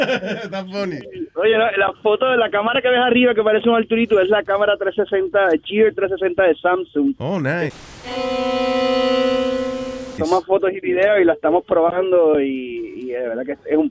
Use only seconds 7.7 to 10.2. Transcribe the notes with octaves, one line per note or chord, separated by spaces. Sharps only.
B3 C4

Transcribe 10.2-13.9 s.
toma fotos y videos y la estamos probando y, y de verdad que es un